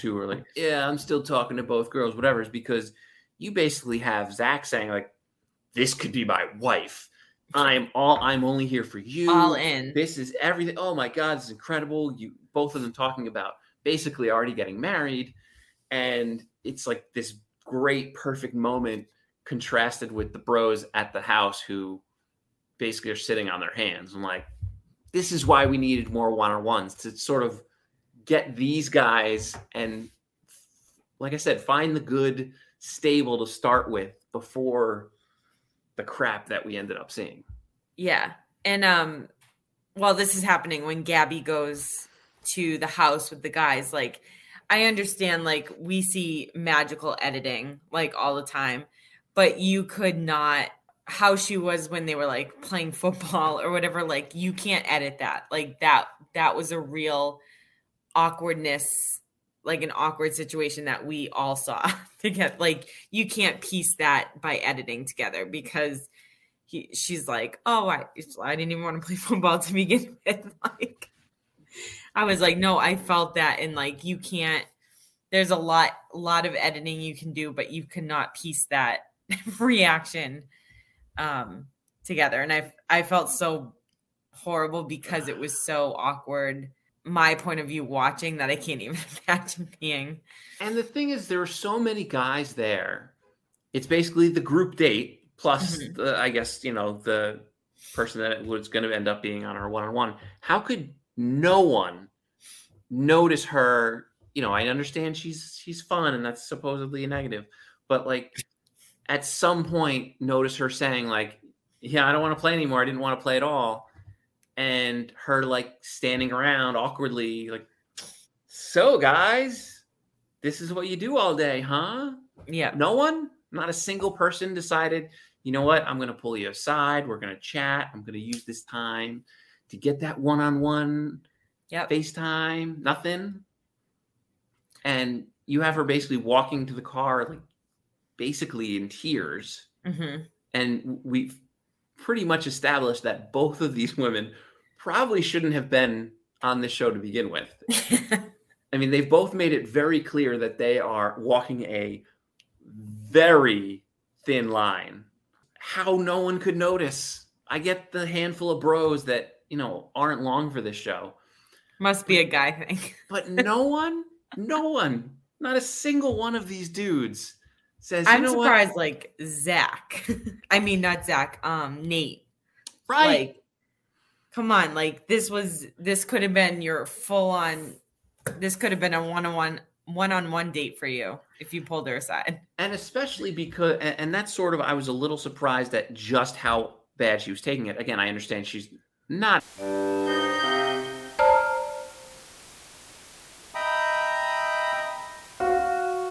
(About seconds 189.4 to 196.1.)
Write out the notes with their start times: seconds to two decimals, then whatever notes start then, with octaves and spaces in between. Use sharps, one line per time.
189.58 G2 D5
190.07 D#4 C5 G6
190.43 C3 F5
191.19 C5 D5 A5 A#5 F6
193.54 D#5 E5 G5 A#5 B5 D#6
195.40 F#4 F5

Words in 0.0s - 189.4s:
who were like, "Yeah, I'm still talking to both girls, whatever." Is because you basically have Zach saying like, "This could be my wife. I'm all. I'm only here for you. All in. This is everything. Oh my god, this is incredible. You both of them talking about basically already getting married, and it's like this great, perfect moment contrasted with the bros at the house who basically are sitting on their hands. I'm like, this is why we needed more one on ones to sort of get these guys and, like I said, find the good stable to start with before the crap that we ended up seeing. Yeah. And um while this is happening when Gabby goes to the house with the guys, like I understand like we see magical editing like all the time, but you could not how she was when they were like playing football or whatever, like you can't edit that. Like that that was a real awkwardness, like an awkward situation that we all saw together. Like you can't piece that by editing together because he she's like, oh, I I didn't even want to play football to begin with. Like, I was like, no, I felt that, and like, you can't. There's a lot, lot of editing you can do, but you cannot piece that reaction um together. And I, I felt so horrible because it was so awkward. My point of view watching that I can't even imagine being. And the thing is, there are so many guys there. It's basically the group date plus, Mhm. the, I guess, you know, the person that was going to end up being on her one on one. How could no one notice her you know, I understand she's she's fun and that's supposedly a negative, but like at some point notice her saying like, "Yeah, I don't want to play anymore. I didn't want to play at all." And her like standing around awkwardly like, "So, guys, this is what you do all day, huh?" Yeah. No one, not a single person decided, you know what? I'm going to pull you aside. We're going to chat. I'm going to use this time to get that one on one Yep. FaceTime, nothing. And you have her basically walking to the car, like basically in tears. hmm And we've pretty much established that both of these women probably shouldn't have been on this show to begin with. I mean, they've both made it very clear that they are walking a very thin line. How no one could notice. I get the handful of bros that, you know, aren't long for this show, Must be a guy thing. but no one, no one, not a single one of these dudes says, you I'm surprised, like Zach. I mean, not Zach. Um, Nate. Right. Like, come on. Like, this was this could have been your full on. This could have been a one on one one on one date for you if you pulled her aside. and especially because and, and that's sort of i was a little surprised at just how bad she was taking it again i understand she's not